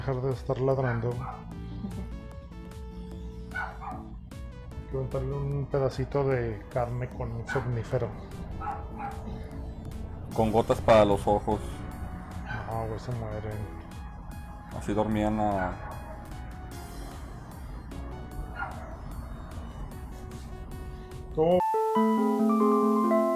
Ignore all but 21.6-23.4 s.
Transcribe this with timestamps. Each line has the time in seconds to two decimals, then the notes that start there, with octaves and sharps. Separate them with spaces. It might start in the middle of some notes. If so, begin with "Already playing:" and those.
Already playing: A5
21.74 A4
21.95 A3 B5
22.17 C4 G#4
22.39 A3
22.49 D6
22.60 C4 G#4 C6
22.72 D6
22.82 A3
22.96 C6
23.04 C4 F4
23.11 E5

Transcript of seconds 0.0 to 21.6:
dejar de estar ladrando. Hay que aventarle un pedacito de carne con un somnífero. Con gotas para los ojos. No, güey, se mueren. Así dormían a. ¿Cómo